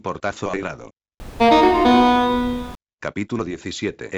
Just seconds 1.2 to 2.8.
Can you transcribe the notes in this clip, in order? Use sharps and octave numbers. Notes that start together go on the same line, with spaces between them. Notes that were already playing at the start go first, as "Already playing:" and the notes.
A#3
D#4
F#4
F4
B3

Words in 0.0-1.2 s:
portazo airado.